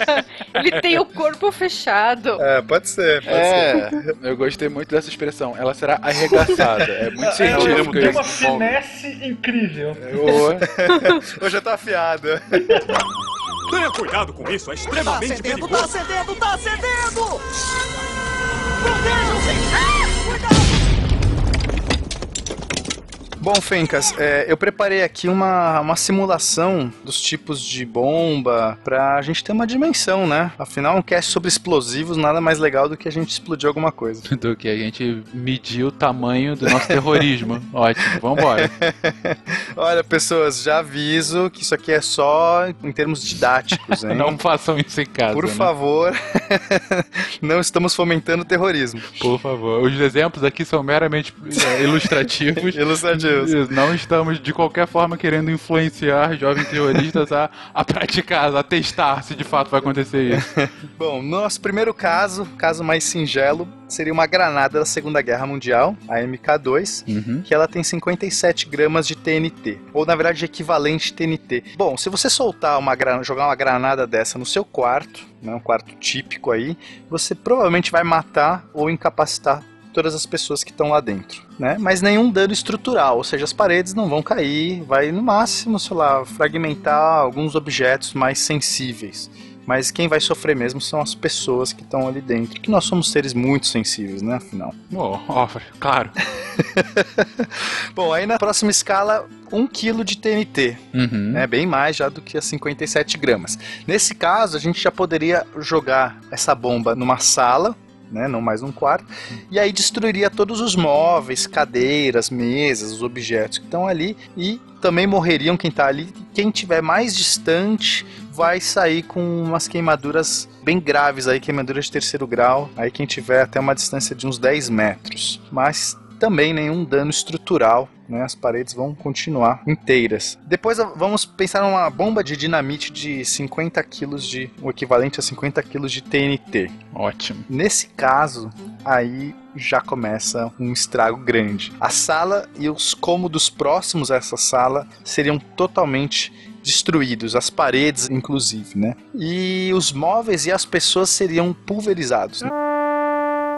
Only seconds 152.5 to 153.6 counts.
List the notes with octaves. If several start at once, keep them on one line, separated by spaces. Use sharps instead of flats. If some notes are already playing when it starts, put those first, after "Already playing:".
Already playing: D4